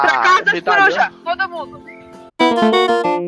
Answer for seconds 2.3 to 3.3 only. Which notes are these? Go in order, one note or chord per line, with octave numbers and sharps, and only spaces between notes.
B3 E4
A#3
F4
A3
A#3 F#4
A#3 F4
F3 D4